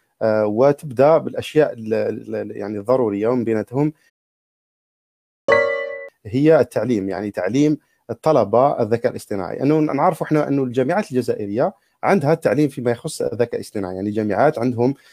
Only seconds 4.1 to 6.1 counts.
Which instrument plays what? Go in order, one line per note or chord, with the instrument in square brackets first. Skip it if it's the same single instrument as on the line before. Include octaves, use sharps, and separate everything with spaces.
[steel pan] A#4 C#5 [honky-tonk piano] D5 B6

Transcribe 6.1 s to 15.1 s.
هي التعليم يعني تعليم الطلبة الذكاء الاصطناعي. إنه نعرفوا إحنا إنه الجامعات الجزائرية عندها التعليم فيما يخص الذكاء الاصطناعي يعني جامعات عندهم